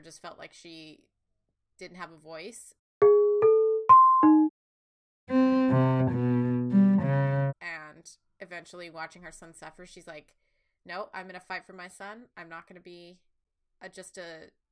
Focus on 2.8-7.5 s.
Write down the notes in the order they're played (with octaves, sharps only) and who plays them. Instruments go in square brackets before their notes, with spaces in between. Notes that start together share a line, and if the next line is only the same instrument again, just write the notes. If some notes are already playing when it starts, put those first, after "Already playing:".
[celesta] G#4
A4
C6
D#4
[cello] C4
C3
B2
G3
C#3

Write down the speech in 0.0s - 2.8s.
just felt like she didn't have a voice.